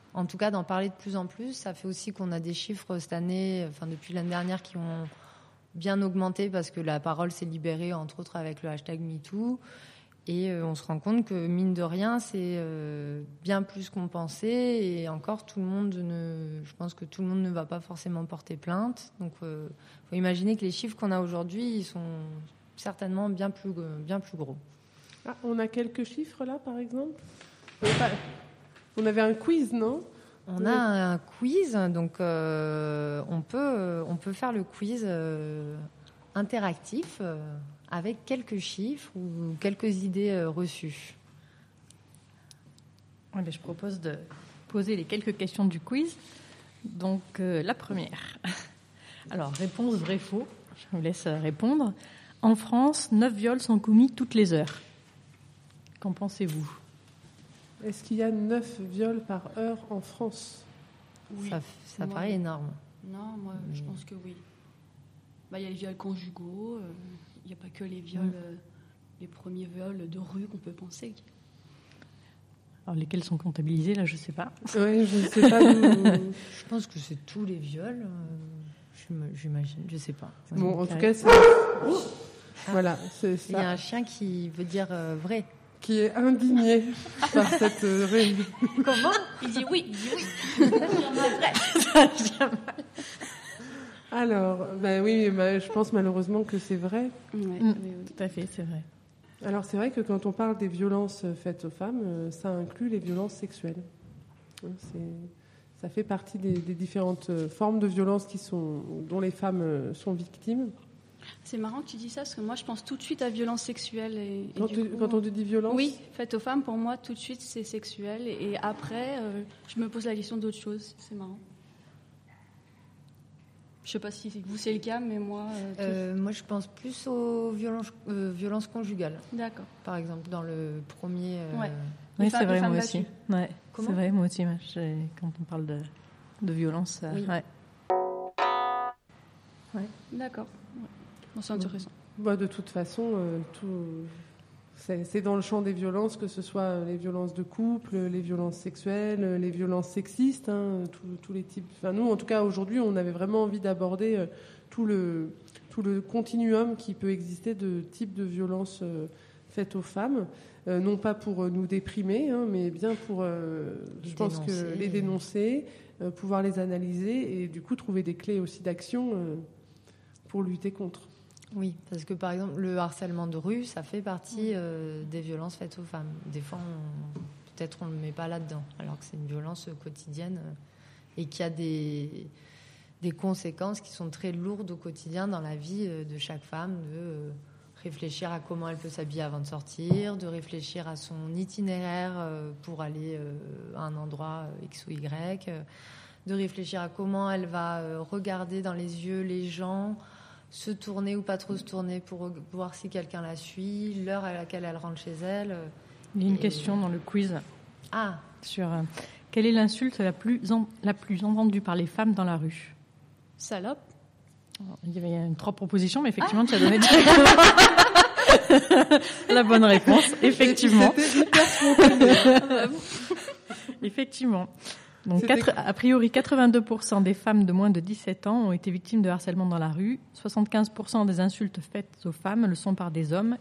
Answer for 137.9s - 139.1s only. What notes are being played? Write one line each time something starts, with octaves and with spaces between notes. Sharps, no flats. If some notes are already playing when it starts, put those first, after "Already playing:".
Already playing: C#3 F#3 B3
C#3 F#3 B3